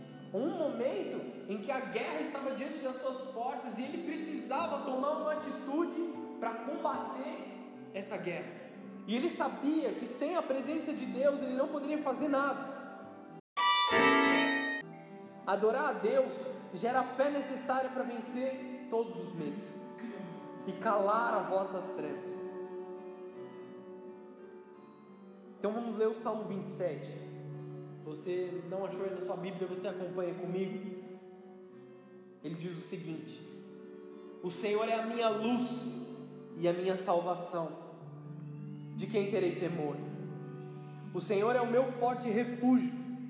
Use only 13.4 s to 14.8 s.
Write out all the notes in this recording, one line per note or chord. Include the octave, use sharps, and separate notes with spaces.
B5 D6
B3 C#4 E4 G4 A4 A#4
D#5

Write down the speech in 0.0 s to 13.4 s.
Um momento em que a guerra estava diante das suas portas e ele precisava tomar uma atitude para combater essa guerra. E ele sabia que sem a presença de Deus ele não poderia fazer nada.